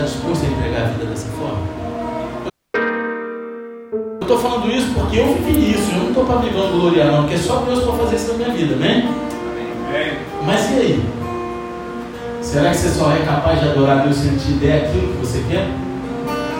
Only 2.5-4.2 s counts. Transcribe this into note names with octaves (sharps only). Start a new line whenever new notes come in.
G3 A#3 C4 D#4
A3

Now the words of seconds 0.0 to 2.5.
disposto a entregar a vida dessa forma? Eu